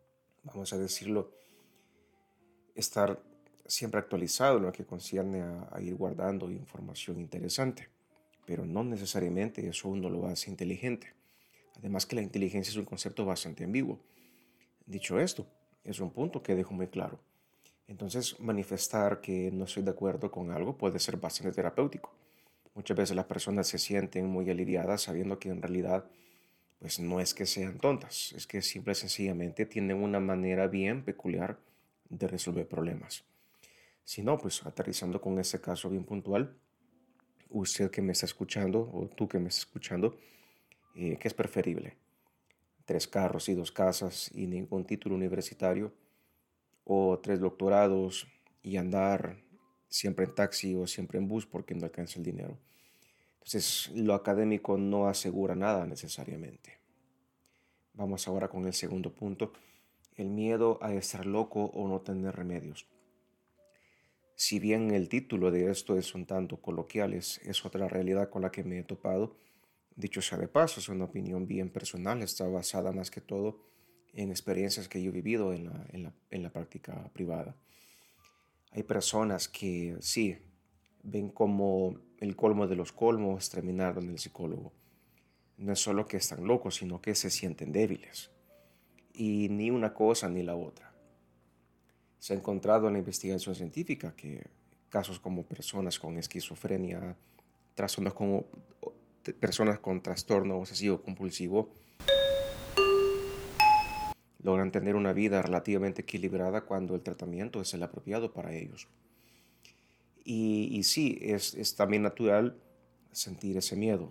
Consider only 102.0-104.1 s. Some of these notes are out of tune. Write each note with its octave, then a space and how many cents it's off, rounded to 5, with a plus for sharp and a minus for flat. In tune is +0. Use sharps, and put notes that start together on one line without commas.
C#5 -15
G4 +5
G#5 +35